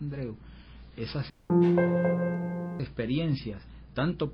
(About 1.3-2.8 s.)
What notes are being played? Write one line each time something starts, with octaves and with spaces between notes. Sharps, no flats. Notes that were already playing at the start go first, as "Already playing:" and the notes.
F3
C5
C5